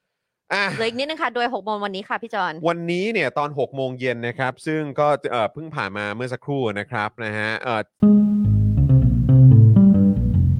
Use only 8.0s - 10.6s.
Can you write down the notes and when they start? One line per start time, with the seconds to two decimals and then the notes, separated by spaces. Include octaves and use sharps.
8.03 G#3
8.45 G#1
8.77 C#2
8.89 C3
9.02 A#1
9.29 C3
9.51 A2
9.76 G3
9.94 G2
10.16 A#1
10.34 F1